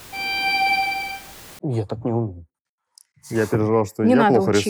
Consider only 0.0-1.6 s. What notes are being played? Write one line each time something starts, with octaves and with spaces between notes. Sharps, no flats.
G5 D7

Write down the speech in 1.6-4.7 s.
Я так не умею. Я переживал, что Не я плохо учиться.